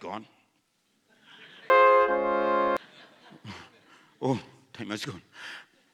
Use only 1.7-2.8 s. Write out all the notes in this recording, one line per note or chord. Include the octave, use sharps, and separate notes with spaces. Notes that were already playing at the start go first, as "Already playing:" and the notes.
Already playing: F4 G#4 C5
G#3 C#4 F4 C5